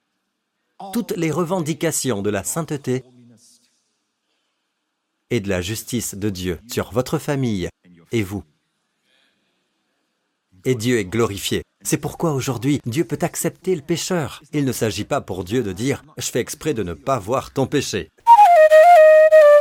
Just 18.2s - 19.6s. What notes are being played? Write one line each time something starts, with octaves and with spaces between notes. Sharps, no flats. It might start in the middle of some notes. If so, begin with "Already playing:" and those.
A#5
G#5
F5
D#5
D#5
F5
D#5
D#5
D5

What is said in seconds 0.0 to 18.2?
toutes les revendications de la sainteté et de la justice de Dieu sur votre famille et vous. Et Dieu est glorifié. C'est pourquoi aujourd'hui Dieu peut accepter le pécheur. Il ne s'agit pas pour Dieu de dire⁇ Je fais exprès de ne pas voir ton péché.